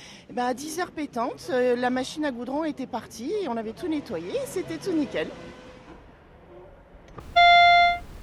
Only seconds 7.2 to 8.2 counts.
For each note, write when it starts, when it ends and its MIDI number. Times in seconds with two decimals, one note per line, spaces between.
7.36 7.94 77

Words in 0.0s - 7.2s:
Et ben, à 10 heures pétantes, euh, la machine à goudron était partie et on avait tout nettoyé et c'était tout nickel.